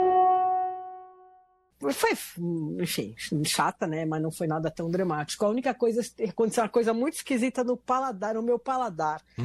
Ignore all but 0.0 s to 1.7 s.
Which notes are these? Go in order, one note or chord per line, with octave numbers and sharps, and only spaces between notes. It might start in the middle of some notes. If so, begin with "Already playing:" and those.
Already playing: F#4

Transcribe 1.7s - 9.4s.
foi, enfim, chata, né? Mas não foi nada tão dramático. A única coisa, aconteceu uma coisa muito esquisita no paladar, no meu paladar.